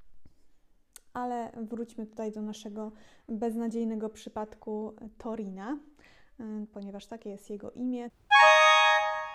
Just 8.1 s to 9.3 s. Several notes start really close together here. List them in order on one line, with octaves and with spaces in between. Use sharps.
G#5 C#6 A#5 D#5 D#6